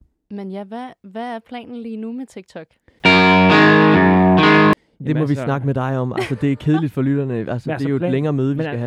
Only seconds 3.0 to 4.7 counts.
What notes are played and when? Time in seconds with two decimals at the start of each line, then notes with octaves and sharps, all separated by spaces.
3.05 F#2 A#4
3.50 D#3 G#3
3.94 F#2
4.38 D#3
4.43 G#3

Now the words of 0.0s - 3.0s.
Men ja, hvad, hvad er planen lige nu med TikTok?